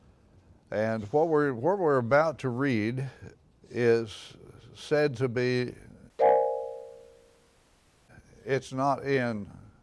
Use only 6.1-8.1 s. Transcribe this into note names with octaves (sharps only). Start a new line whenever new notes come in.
A#4 C5 D5 E5 F#5 G#5